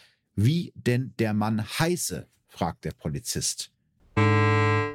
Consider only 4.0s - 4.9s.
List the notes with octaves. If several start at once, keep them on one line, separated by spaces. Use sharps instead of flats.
G#2 D3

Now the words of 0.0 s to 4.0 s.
Wie denn der Mann heiße, fragt der Polizist.